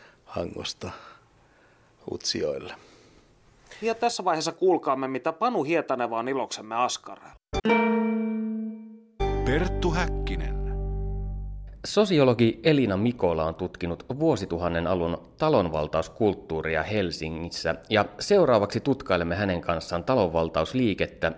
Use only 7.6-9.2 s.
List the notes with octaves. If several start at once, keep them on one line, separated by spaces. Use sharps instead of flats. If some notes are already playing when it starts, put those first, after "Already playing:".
A3 A#4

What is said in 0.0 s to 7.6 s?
hangosta Utsioille. Ja tässä vaiheessa kuulkaamme, mitä Panu Hietaneva on iloksemme askareella.